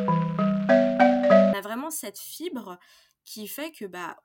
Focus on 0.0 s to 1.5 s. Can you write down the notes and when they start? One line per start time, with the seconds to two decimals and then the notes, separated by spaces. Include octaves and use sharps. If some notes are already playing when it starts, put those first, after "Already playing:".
Already playing: G3 B4
0.08 E3
0.39 G3
0.69 B3 C#5 E5
1.00 B3 D5 F#5
1.23 D5
1.30 G3 C#5 E5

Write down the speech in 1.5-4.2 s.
a vraiment cette fibre qui fait que bah